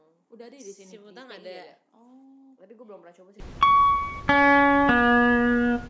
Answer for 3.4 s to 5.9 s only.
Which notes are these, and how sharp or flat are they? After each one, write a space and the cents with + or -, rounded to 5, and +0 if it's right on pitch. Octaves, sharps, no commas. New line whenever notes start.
C#6 +25
C#4 +30
B3 -45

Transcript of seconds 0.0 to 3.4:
Udah ada di sini. si Putang Di ada PI Oh. Tapi gue belum pernah coba sih.